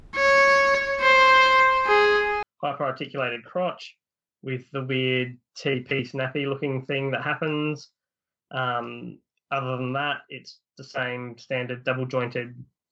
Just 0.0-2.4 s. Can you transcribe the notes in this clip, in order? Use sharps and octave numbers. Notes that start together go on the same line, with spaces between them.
C#5
C5
G#4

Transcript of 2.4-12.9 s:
hyper articulated crotch with the weird TP snappy looking thing that happens. Um, other than that, it's the same standard double jointed